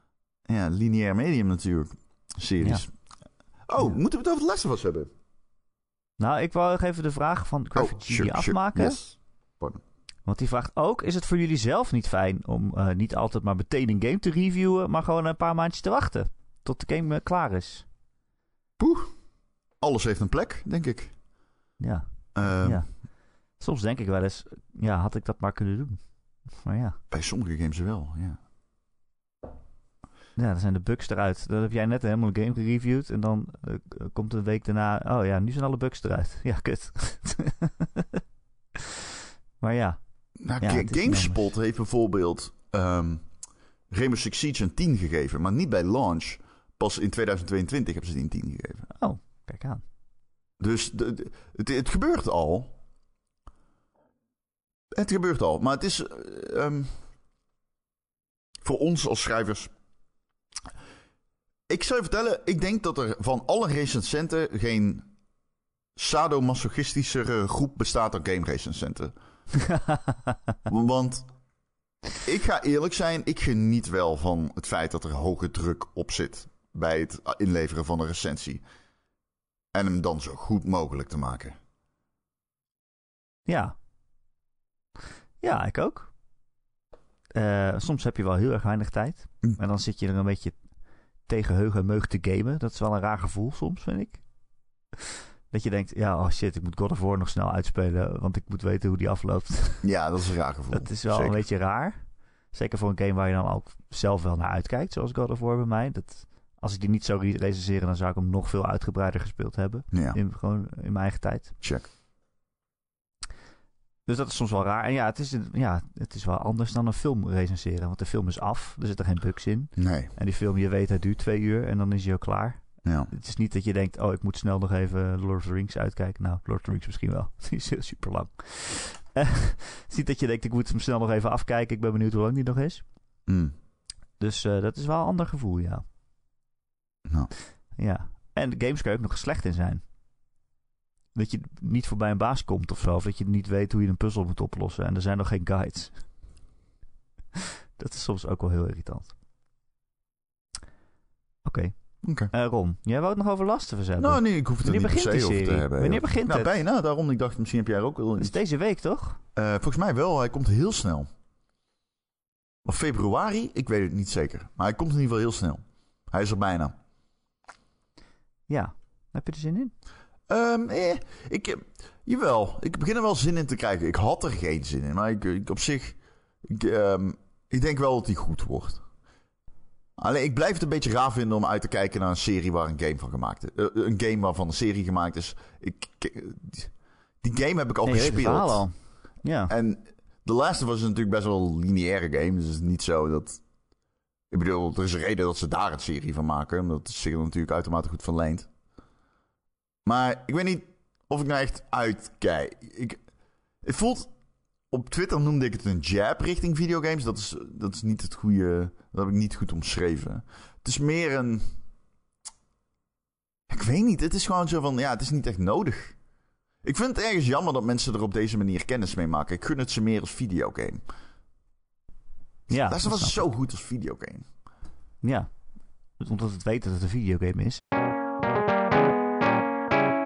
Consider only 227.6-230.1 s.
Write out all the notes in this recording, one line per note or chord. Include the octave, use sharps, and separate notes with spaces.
B2 G3 A#3 C#4
B2 G3 A#3
G#3
G3 A#3
C#3 E3 G3 G#3 B3
A#2 G3 A#3 C#4
C#3 G3 C#4 E4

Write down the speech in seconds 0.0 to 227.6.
ja, lineair medium natuurlijk. Series. Oh, Ja. moeten we het over de Last of Us hebben? Nou, ik wou nog even de vraag van Graphic G afmaken. Yes. Pardon. Want die vraagt ook, is het voor jullie zelf niet fijn om eh, niet altijd maar meteen een game te reviewen, maar gewoon een paar maandjes te wachten tot de game eh, klaar is? Poeh. Alles heeft een plek, denk ik. Ja, Ehm, ja. Soms denk ik wel eens, ja, had ik dat maar kunnen doen. Maar ja, Bij sommige games wel, ja. ja dan zijn de bugs eruit. Dan heb jij net helemaal een game gereviewd en dan eh, komt een week daarna, oh ja, nu zijn alle bugs eruit. Ja, kut. maar ja, Nou, Ja, GameSpot heeft bijvoorbeeld ehm Rainbow Six Siege een 10 gegeven, maar niet bij launch. Pas in 2022 hebben ze die een 10 gegeven. oh, kijk aan. Dus de, de- het, het gebeurt al. Het gebeurt al. Maar het is eh, ehm, voor ons als schrijvers. Ik zou je vertellen, ik denk dat er van alle recensenten geen sadomasochistischere groep bestaat dan game recensenten. Want ik ga eerlijk zijn, ik geniet wel van het feit dat er hoge druk op zit bij het inleveren van een recensie. En hem dan zo goed mogelijk te maken. Ja. Ja, ik ook. Eh, soms heb je wel heel erg weinig tijd. Hm. En dan zit je er een beetje tegen heug en meug te gamen. Dat is wel een raar gevoel soms, vind ik. Dat je denkt, ja, oh shit, ik moet God of War nog snel uitspelen, want ik moet weten hoe die afloopt. Ja, dat is een raar gevoel. dat is wel Zeker. een beetje raar. Zeker voor een game waar je dan ook zelf wel naar uitkijkt, zoals God of War bij mij. Dat, als ik die niet zou re- recenseren, dan zou ik hem nog veel uitgebreider gespeeld hebben. Ja, In, gewoon in mijn eigen tijd. check. Dus dat is soms wel raar. En ja het, is, ja, het is wel anders dan een film recenseren. Want de film is af, er zitten geen bugs in. Nee, En die film, je weet, hij duurt twee uur en dan is hij ook klaar. Ja. Het is niet dat je denkt, oh, ik moet snel nog even Lord of the Rings uitkijken. Nou, Lord of the Rings misschien wel. Die is super lang. het is niet dat je denkt, ik moet hem snel nog even afkijken. Ik ben benieuwd hoe lang die nog is. Mm. Dus eh, dat is wel een ander gevoel, ja. Nou. Ja. En de games kan je ook nog slecht in zijn. Dat je niet voorbij een baas komt of zo. Of dat je niet weet hoe je een puzzel moet oplossen. En er zijn nog geen guides. dat is soms ook wel heel irritant. Oké. Oké. Eh, Ron, jij wou het nog over Last of Us hebben? Nou, nee, ik hoef het er Wanneer niet per begint se over te serie? hebben. Wanneer joh. begint nou, het? bijna. Daarom, ik dacht, misschien heb jij er ook wel Dat is iets. deze week, toch? Eh, volgens mij wel. Hij komt heel snel. Of februari? Ik weet het niet zeker. Maar hij komt in ieder geval heel snel. Hij is er bijna. Ja. Heb je er zin in? Ehm, eh, ik, eh, jawel, ik begin er wel zin in te krijgen. Ik had er geen zin in, maar ik, ik op zich... Ik, ehm, ik denk wel dat hij goed wordt. Alleen, ik blijf het een beetje raar vinden om uit te kijken naar een serie waar een game van gemaakt is. Eh, een game waarvan een serie gemaakt is. Ik, ik- die game heb ik al Nee, gespeeld. al. Ja. En The Last of Us is natuurlijk best wel een lineaire game. Dus het is niet zo dat... Ik bedoel, er is een reden dat ze daar een serie van maken. Omdat zich er natuurlijk uitermate goed van leent. Maar ik weet niet of ik nou echt uitkijk. Ik, het voelt... Op Twitter noemde ik het een jab richting videogames. Dat is, dat is niet het goede... Dat heb ik niet goed omschreven. Het is meer een... Ik weet niet. Het is gewoon zo van... Ja, het is niet echt nodig. Ik vind het ergens jammer dat mensen er op deze manier kennis mee maken. Ik gun het ze meer als videogame. ja, dat was zo goed als videogame. Ja. Omdat het weet dat het een videogame is.